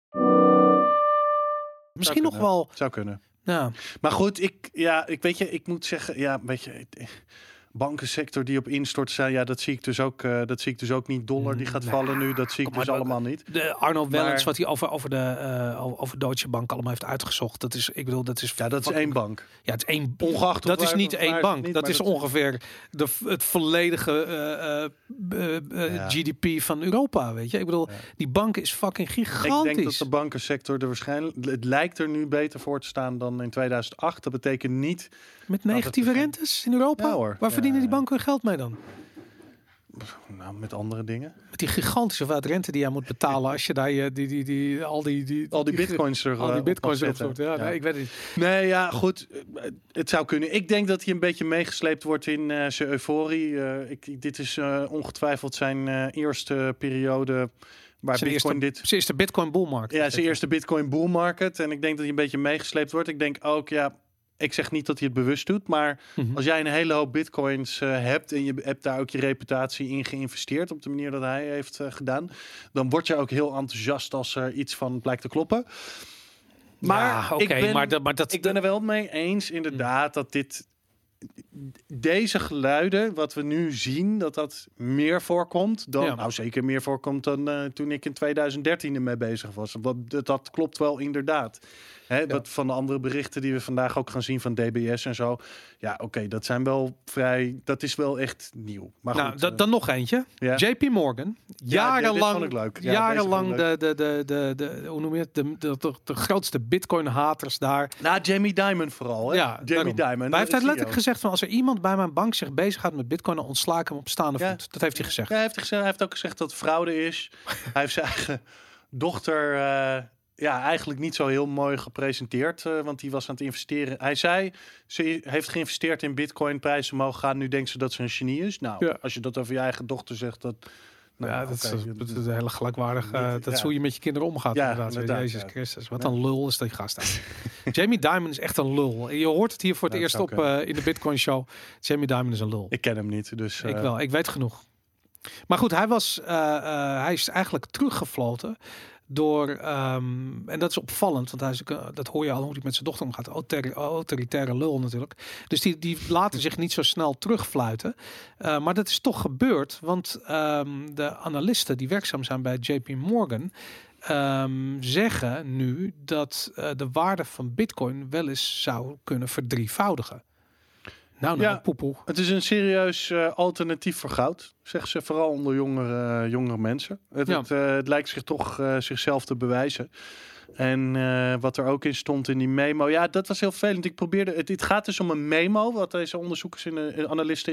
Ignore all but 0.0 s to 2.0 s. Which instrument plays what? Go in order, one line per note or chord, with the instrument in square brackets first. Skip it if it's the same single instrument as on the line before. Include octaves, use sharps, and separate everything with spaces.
[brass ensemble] F#2 D#3 F#3 B3 D5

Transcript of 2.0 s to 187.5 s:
Misschien nog wel... Zou kunnen. Nou, Maar goed, ik, ja, ik weet je, ik moet zeggen, ja, weet je, bankensector die op instort zijn, ja, dat zie ik dus ook, eh, dat zie ik dus ook niet. Dollar die gaat Nou, vallen nu, dat zie ik dus allemaal niet. de Arno Wellens, Maar- wat hij over, over, de, eh, over Deutsche Bank allemaal heeft uitgezocht. Dat is, ik bedoel, dat is... Ja, dat is één bank. Ja, het is één... Ongeacht dat is niet één bank. niet, dat is dat- ongeveer de, het volledige eh, eh, Ja. GDP van Europa, weet je. Ik bedoel, Ja. die bank is fucking Ik gigantisch. denk dat de bankensector er waarschijnlijk, het lijkt er nu beter voor te staan dan in 2008. Dat betekent niet, Met negatieve rentes in Europa? Ja, hoor. Verdienen die banken hun geld mee dan? nou, met andere dingen. Met die gigantische hoeveelheid rente die jij moet betalen als je daar je, die, die, die, al die, die, Al die bitcoins er al eh, die op bitcoins stort. Ja, Ja. Nee, ik weet het niet. Nee, ja, goed. eh, Het zou kunnen. Ik denk dat hij een beetje meegesleept wordt in eh, zijn euforie. Eh, ik, dit is eh, ongetwijfeld zijn eh, eerste periode waar Zijn Bitcoin eerste, dit... zijn eerste bitcoin bull market. Ja, zijn eerste Bitcoin bull market. En ik denk dat hij een beetje meegesleept wordt. Ik denk ook, ja, ik zeg niet dat hij het bewust doet, maar Mhm. als jij een hele hoop bitcoins eh, hebt en je hebt daar ook je reputatie in geïnvesteerd op de manier dat hij heeft eh, gedaan, dan word je ook heel enthousiast als er iets van blijkt te kloppen. Maar Ja, oké, ik ben, maar, dat, maar dat, ik ben er wel mee eens inderdaad dat dit deze geluiden wat we nu zien dat dat meer voorkomt dan Ja. nou zeker meer voorkomt dan eh, toen ik in 2013 ermee bezig was. Dat, dat klopt wel inderdaad. Hè, Wat van de andere berichten die we vandaag ook gaan zien van DBS en zo. Ja, oké, dat zijn wel vrij. Dat is wel echt nieuw. Maar nou, goed, eh, dan nog eentje. ja. JP Morgan. Jarenlang. Ja, jarenlang de, de, de, de, de, hoe noem je het? De, de, de, de grootste bitcoin-haters daar. Nou, Jamie Dimon vooral. Hè? Ja, Jamie daarom. Dimon. Maar hij heeft letterlijk gezegd van als er iemand bij mijn bank zich bezighoudt met bitcoin, dan ontsla ik hem op staande Ja. voet. Dat heeft hij gezegd. Ja, hij, heeft gezegd, hij heeft ook gezegd dat het fraude is. hij heeft zijn eigen dochter eh, ja, eigenlijk niet zo heel mooi gepresenteerd. eh, want die was aan het investeren. Hij zei, ze heeft geïnvesteerd in bitcoin, prijzen omhoog gaan. Nu denkt ze dat ze een genie is. Nou, Ja. als je dat over je eigen dochter zegt, dat... nou, ja, dat, is, dat is een hele gelijkwaardig. eh, dat ja. hoe je met je kinderen omgaat. Ja, inderdaad. inderdaad, Jezus ja. Christus. Wat een lul is die gast. Jamie Dimon is echt een lul. Je hoort het hier voor het dat eerst op eh, in de Bitcoin Show. Jamie Dimon is een lul. Ik ken hem niet, dus... Ik wel, ik weet genoeg. Maar goed, hij, was, hij is eigenlijk teruggefloten door, ehm, en dat is opvallend, want hij is, eh, dat hoor je al hoe hij met zijn dochter omgaat, autori- autoritaire lul natuurlijk. Dus die, die laten zich niet zo snel terugfluiten. Eh, maar dat is toch gebeurd, want ehm, de analisten die werkzaam zijn bij JP Morgan ehm, zeggen nu dat eh, de waarde van Bitcoin wel eens zou kunnen verdrievoudigen. Nou, nou, Ja. poepoe. Het is een serieus eh, alternatief voor goud, zeggen ze vooral onder jongere, jongere mensen. Het, Ja. het, eh, het lijkt zich toch eh, zichzelf te bewijzen. En eh, wat er ook in stond in die memo, ja, dat was heel vervelend. Ik probeerde, het, het gaat dus om een memo, wat deze onderzoekers en de analisten